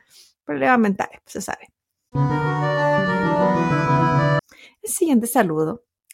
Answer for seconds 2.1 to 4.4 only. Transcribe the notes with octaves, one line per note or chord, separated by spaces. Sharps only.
C#3 B3
D3 A#4
F#4
D5
D4
D5
G3
F#3 A#4
E3 D4
F#3 B3
E3 B4
D3 E4
C#3 B3
E3
D3 E4
C#3
D3 D5